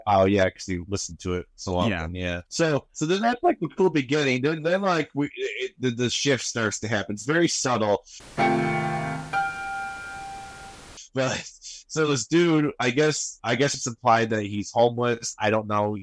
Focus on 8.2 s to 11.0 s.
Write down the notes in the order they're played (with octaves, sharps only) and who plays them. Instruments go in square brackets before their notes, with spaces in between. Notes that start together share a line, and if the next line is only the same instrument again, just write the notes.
[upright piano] G#1 C3 A3 F4 G5 C#7
G5 F6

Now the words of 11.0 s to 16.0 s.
but so this dude, I guess I guess it's implied that he's homeless. I don't know.